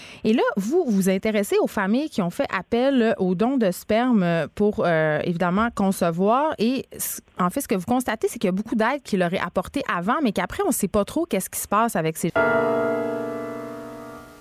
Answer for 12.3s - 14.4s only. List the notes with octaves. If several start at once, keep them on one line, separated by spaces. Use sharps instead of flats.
B2 D3 A#3 G#4 E5 F6